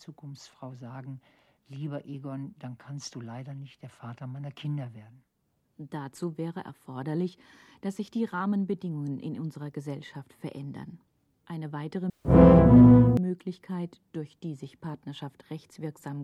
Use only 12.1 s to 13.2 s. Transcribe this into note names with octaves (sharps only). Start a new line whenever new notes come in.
C2 F2 G#2 E3 C4
A#2 B3